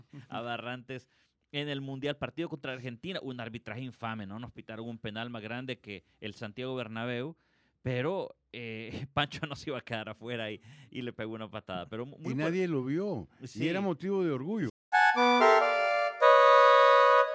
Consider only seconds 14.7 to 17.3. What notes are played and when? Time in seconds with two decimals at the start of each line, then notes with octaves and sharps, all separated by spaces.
14.93 F#5 G#5 A5
15.16 B3 D6
15.40 G4 A4 A#4 E5 C6 F6
15.61 D5 F5
16.22 B4 C#5 D#5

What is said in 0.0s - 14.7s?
a Barrantes en el Mundial partido contra Argentina, un arbitraje infame, ¿no? Nos pitaron un penal más grande que el Santiago Bernabéu, pero eh, Pancho no se iba a quedar afuera y, y le pegó una patada. Pero mu- muy y nadie lo vio. Sí. Y era motivo de orgullo.